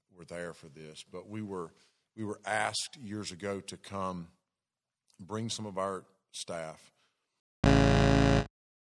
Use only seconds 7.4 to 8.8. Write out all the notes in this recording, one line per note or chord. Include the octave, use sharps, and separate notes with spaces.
A1 C#3